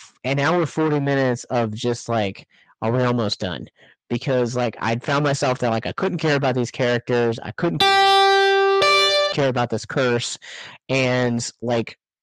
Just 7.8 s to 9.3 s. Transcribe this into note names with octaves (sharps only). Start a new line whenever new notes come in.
G4
D5